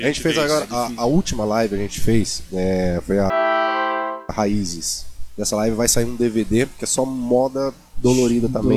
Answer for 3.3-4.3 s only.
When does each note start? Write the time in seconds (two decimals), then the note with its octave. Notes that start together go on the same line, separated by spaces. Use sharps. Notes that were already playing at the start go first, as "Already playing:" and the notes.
Already playing: A3 E4 G4 E5
3.66 C5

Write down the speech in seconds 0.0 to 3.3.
A gente fez agora, isso, a, a última live a gente fez é, foi a